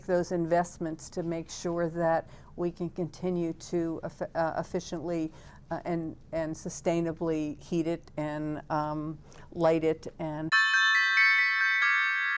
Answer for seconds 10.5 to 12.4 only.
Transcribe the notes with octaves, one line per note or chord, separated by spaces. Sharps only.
C#6 E6 G6 A6
G6
B6
B6 C#7
B6
G6
D6 F6 G#6